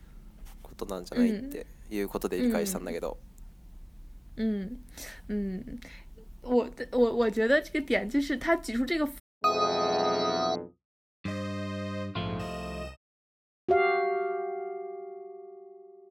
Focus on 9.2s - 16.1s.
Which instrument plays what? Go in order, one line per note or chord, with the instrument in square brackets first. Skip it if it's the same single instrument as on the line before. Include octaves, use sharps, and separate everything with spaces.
[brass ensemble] B1 F2 [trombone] G#3 [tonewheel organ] E5 F#5 [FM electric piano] D#6
[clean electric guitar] G2 [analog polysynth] C5 D#5
[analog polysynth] A#1 F2 G#2 [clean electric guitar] F3 A3 F4
[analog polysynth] C2 D#5 E7
[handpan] F#4 G4 F5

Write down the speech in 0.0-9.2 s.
ことなんじゃないっていうことで理解したんだけど。ううう我我我觉得这个点就是他举出这个